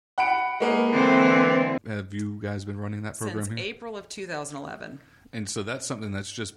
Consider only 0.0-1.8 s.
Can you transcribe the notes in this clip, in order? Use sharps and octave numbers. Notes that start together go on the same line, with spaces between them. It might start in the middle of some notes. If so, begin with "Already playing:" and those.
F#5 B5 D7
G#3 A#3 B3
D3 E3 C4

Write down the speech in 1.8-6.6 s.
have you guys been running that program since here? April of 2011, And so that's something that's just